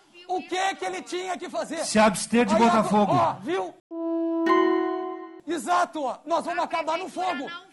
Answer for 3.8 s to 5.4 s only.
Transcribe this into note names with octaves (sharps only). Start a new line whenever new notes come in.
E4
F#4 C6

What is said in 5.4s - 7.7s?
Exato, ó. Nós vamos acabar no fogo.